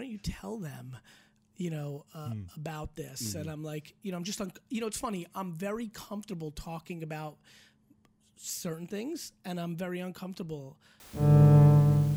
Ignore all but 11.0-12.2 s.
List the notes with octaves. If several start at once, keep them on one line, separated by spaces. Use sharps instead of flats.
G#1 D3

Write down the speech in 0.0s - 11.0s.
don't you tell them? you know, uh, mm. about this. Mm-hmm. And I'm like, you know, I'm just, un- you know, it's funny. I'm very comfortable talking about certain things and I'm very uncomfortable